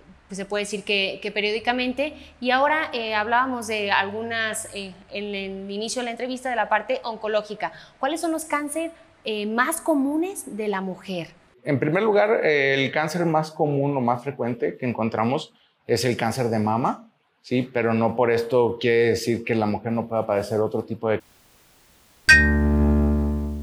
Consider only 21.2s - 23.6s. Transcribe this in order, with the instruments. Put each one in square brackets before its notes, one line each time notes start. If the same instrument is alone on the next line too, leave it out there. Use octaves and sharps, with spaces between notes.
[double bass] D2 [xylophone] G6 A#6 D#7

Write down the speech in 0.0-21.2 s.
pues se puede decir que, periódicamente. Y ahora eh, hablábamos de algunas, en el inicio de la entrevista, de la parte oncológica. ¿Cuáles son los cánceres más comunes de la mujer? En primer lugar, el cáncer más común o más frecuente que encontramos es el cáncer de mama ¿sí? Pero no por esto quiere decir que la mujer no pueda padecer otro tipo de